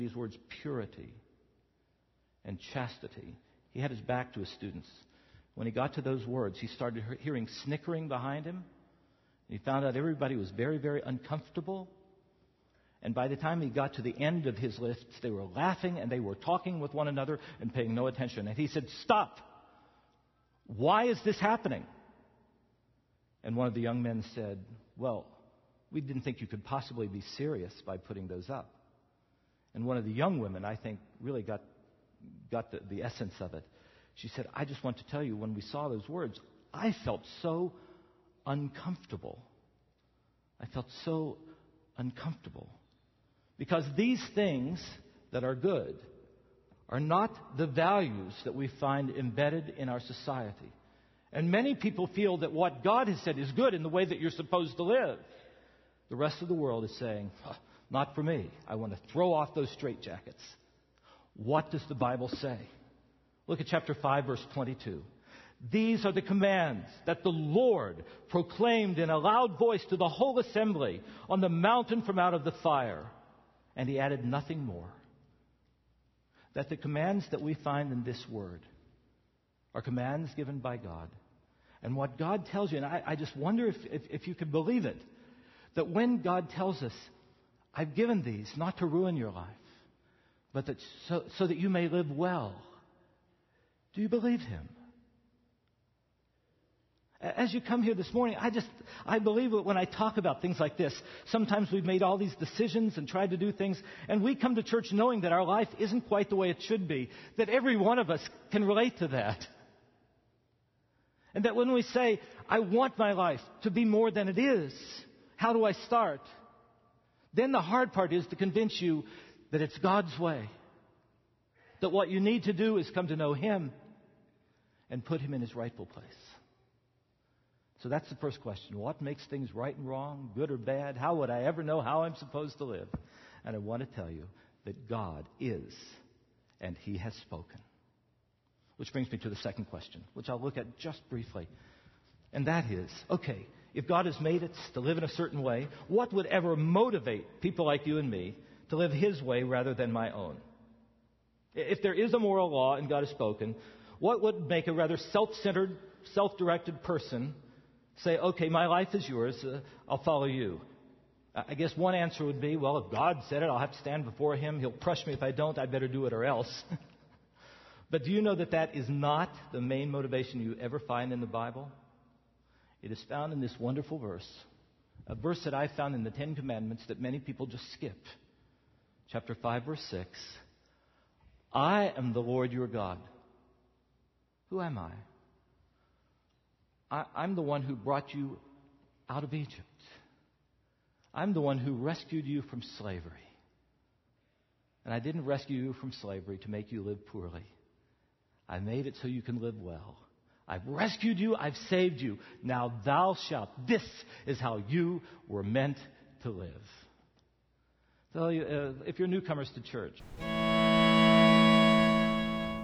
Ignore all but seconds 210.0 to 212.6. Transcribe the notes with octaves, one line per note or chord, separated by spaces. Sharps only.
E3 A3 C#5